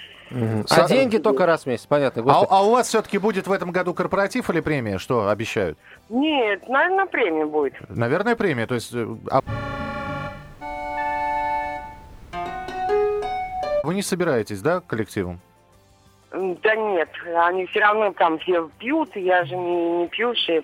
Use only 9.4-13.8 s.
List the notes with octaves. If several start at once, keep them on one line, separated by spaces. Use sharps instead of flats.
D1 A2 C#3 C#4 D5
E2 C#3 A3
G2 D3
D4 F#5
A5
F3
F#4
F#4
G#4
F#5
D5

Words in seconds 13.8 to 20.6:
вы не собираетесь, да, коллективом? Да нет, они все равно там все пьют, я же не, не пьющая,